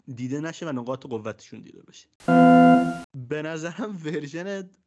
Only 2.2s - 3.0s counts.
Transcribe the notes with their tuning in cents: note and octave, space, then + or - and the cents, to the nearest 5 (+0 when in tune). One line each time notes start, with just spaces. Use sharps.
E3 +40 B3 +40 F5 +0